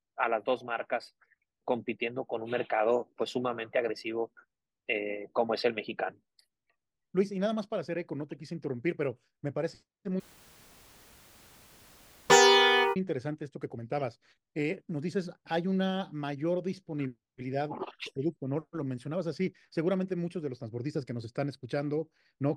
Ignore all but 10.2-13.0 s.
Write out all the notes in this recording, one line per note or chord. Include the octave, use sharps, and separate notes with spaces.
B3 G4 A#4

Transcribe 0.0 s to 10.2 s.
a las dos marcas compitiendo con un mercado pues sumamente agresivo eh, como es el mexicano. Luis, y nada más para hacer eco, no te quise interrumpir, pero me parece muy